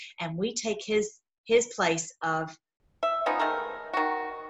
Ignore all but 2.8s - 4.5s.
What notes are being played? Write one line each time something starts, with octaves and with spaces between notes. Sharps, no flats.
E5
F3 B3 C#4 D#4
D#3 G#3 A3 A#4
D#3 F#4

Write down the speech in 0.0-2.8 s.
and we take his his place of